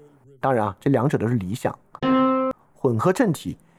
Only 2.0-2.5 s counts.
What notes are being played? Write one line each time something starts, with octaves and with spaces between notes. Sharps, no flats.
C4